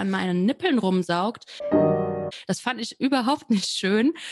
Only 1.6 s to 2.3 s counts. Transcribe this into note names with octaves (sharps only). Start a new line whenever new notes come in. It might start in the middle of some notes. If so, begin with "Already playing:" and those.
Already playing: D5
G2 D#3 F#3 D#5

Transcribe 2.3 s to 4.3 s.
das fand ich überhaupt nicht schön.